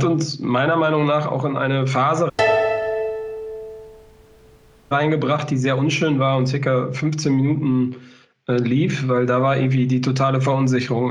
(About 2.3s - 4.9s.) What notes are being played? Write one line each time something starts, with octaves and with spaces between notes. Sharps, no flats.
A4 E5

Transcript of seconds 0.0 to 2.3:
uns meiner Meinung nach auch in eine Phase